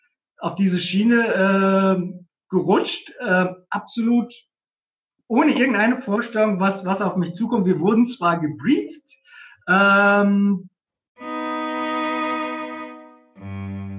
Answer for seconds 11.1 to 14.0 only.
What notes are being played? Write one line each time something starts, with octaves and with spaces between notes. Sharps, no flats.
B3 D#4
G2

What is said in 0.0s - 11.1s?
auf diese Schiene äh, gerutscht, äh, absolut ohne irgendeine Vorstellung, was, was auf mich zukommt. Wir wurden zwar gebrieft, ähm,